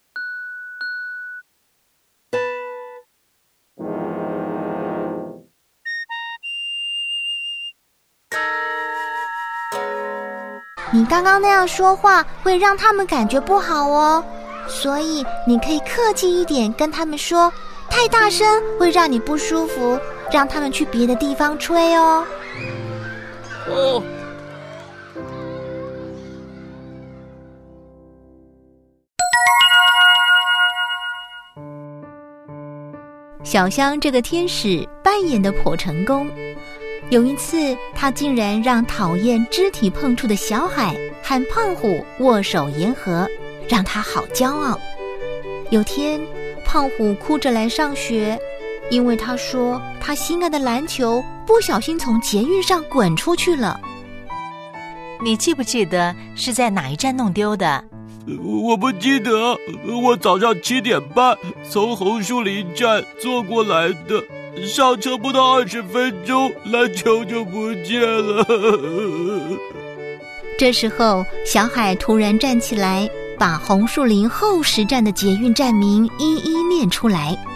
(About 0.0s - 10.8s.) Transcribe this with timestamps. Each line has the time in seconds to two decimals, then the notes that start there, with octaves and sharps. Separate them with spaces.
0.16 F#6
0.81 F#6
2.33 B4 A5
3.80 E2 G#2 C3 D#3 F3
5.86 A#6
6.10 A#5
6.43 F7
8.32 D#4 A4 A#4 A#5 E6 G#6 A#6
9.72 G#3 B3 C#4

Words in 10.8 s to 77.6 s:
你刚刚那样说话会让他们感觉不好哦，所以你可以客气一点跟他们说，太大声会让你不舒服，让他们去别的地方吹哦。哦。小香这个天使扮演的颇成功。有一次，他竟然让讨厌肢体碰触的小海和胖虎握手言和，让他好骄傲。有天，胖虎哭着来上学，因为他说他心爱的篮球不小心从捷运上滚出去了。你记不记得是在哪一站弄丢的？我不记得，我早上七点半从红树林站坐过来的。上车不到二十分钟，篮球就不见了。这时候，小海突然站起来，把红树林后十站的捷运站名一一念出来：